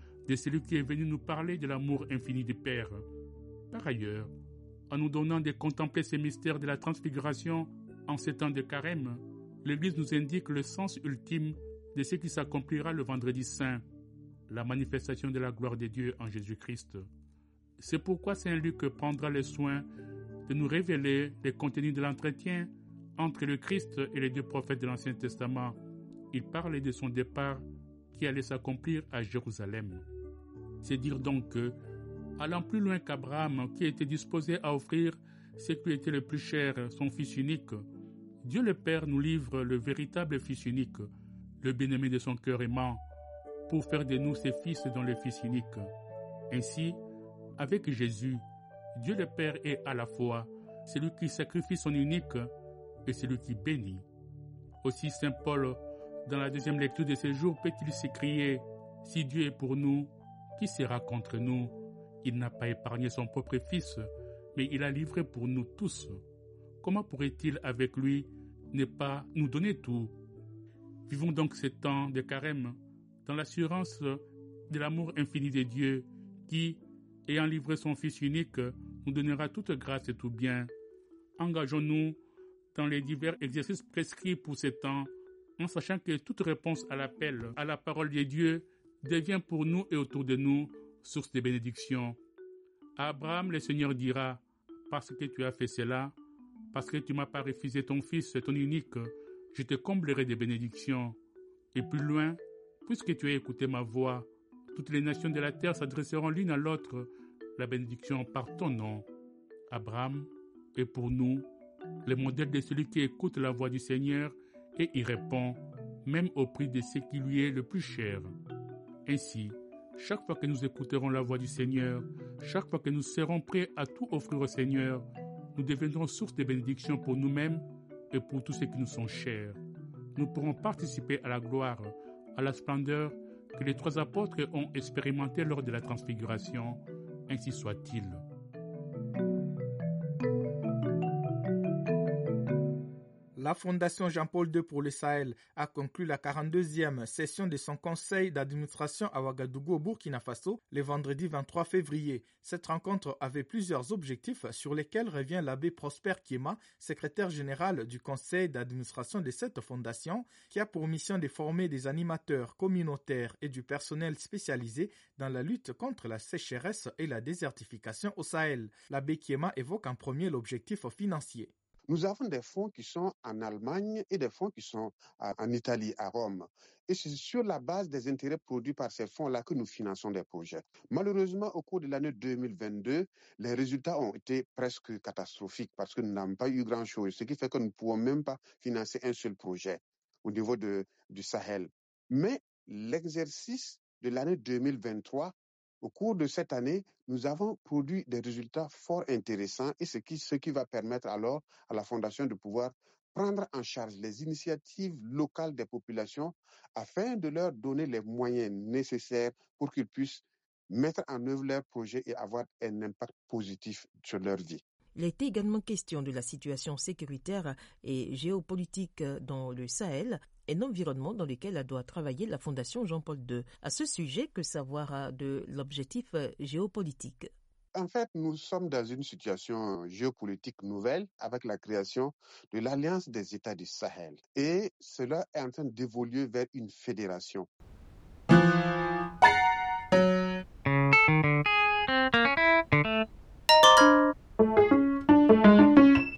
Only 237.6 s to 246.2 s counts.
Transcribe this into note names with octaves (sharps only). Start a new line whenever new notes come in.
E3 F3 F#6
F#5 A#5 A6 C7
F#3
C#3
A4
D#3
D3
G#4
C4
A#3
C#4
E4
D3
A3
D#5 A#5
C5 A#5 C6 D6 A6
D4 C5 B5 F6 G#6 A#6
A3
G#4
C#4
D4
A3
G#3
D4
C#4
E7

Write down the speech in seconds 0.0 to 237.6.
de celui qui est venu nous parler de l'amour infini du Père. Par ailleurs, en nous donnant de contempler ces mystères de la transfiguration en ces temps de carême, l'Église nous indique le sens ultime de ce qui s'accomplira le vendredi saint, la manifestation de la gloire de Dieu en Jésus-Christ. C'est pourquoi Saint Luc prendra le soin de nous révéler les contenus de l'entretien entre le Christ et les deux prophètes de l'Ancien Testament. Il parlait de son départ qui allait s'accomplir à Jérusalem. C'est dire donc que, allant plus loin qu'Abraham, qui était disposé à offrir ce qui était le plus cher, son Fils unique, Dieu le Père nous livre le véritable Fils unique, le bien-aimé de son cœur aimant, pour faire de nous ses fils dans le Fils unique. Ainsi, avec Jésus, Dieu le Père est à la fois celui qui sacrifie son unique et celui qui bénit. Aussi Saint Paul, dans la deuxième lecture de ce jour, peut-il s'écrier, Si Dieu est pour nous, qui sera contre nous? Il n'a pas épargné son propre Fils, mais il a livré pour nous tous. Comment pourrait-il avec lui ne pas nous donner tout? Vivons donc ces temps de carême dans l'assurance de l'amour infini de Dieu qui, ayant livré son Fils unique, nous donnera toute grâce et tout bien. Engageons-nous dans les divers exercices prescrits pour ces temps, en sachant que toute réponse à l'appel à la parole de Dieu devient pour nous et autour de nous source de bénédiction. Abraham, le Seigneur dira, parce que tu as fait cela, parce que tu m'as pas refusé ton fils, ton unique, je te comblerai de bénédictions. Et plus loin, puisque tu as écouté ma voix, toutes les nations de la terre s'adresseront l'une à l'autre la bénédiction par ton nom. Abraham est pour nous le modèle de celui qui écoute la voix du Seigneur et y répond, même au prix de ce qui lui est le plus cher. Ainsi, chaque fois que nous écouterons la voix du Seigneur, chaque fois que nous serons prêts à tout offrir au Seigneur, nous deviendrons source de bénédiction pour nous-mêmes et pour tous ceux qui nous sont chers. Nous pourrons participer à la gloire, à la splendeur que les trois apôtres ont expérimenté lors de la transfiguration. Ainsi soit-il. La Fondation Jean-Paul II pour le Sahel a conclu la 42e session de son conseil d'administration à Ouagadougou au Burkina Faso le vendredi 23 février. Cette rencontre avait plusieurs objectifs sur lesquels revient l'abbé Prosper Kiema, secrétaire général du conseil d'administration de cette fondation, qui a pour mission de former des animateurs communautaires et du personnel spécialisé dans la lutte contre la sécheresse et la désertification au Sahel. L'abbé Kiema évoque en premier l'objectif financier. Nous avons des fonds qui sont en Allemagne et des fonds qui sont en Italie, à Rome. Et c'est sur la base des intérêts produits par ces fonds-là que nous finançons des projets. Malheureusement, au cours de l'année 2022, les résultats ont été presque catastrophiques parce que nous n'avons pas eu grand-chose, ce qui fait que nous ne pouvons même pas financer un seul projet au niveau du Sahel. Mais l'exercice de l'année 2023 au cours de cette année, nous avons produit des résultats fort intéressants et ce qui, ce qui va permettre alors à la Fondation de pouvoir prendre en charge les initiatives locales des populations afin de leur donner les moyens nécessaires pour qu'ils puissent mettre en œuvre leurs projets et avoir un impact positif sur leur vie. Il est également question de la situation sécuritaire et géopolitique dans le Sahel, un environnement dans lequel doit travailler la Fondation Jean-Paul II. À ce sujet, que savoir de l'objectif géopolitique? En fait, nous sommes dans une situation géopolitique nouvelle avec la création de l'Alliance des États du Sahel. Et cela est en train d'évoluer vers une fédération.